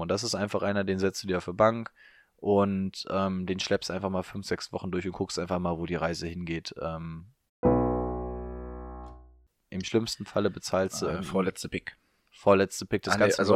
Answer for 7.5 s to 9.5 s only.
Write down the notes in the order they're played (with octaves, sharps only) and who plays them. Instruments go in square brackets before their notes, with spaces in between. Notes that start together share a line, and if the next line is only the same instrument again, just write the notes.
[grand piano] B1 B4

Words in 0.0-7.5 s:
Und das ist einfach einer, den setzt du dir auf die Bank und ähm, den schleppst einfach mal fünf, sechs Wochen durch und guckst einfach mal, wo die Reise hingeht. Ähm,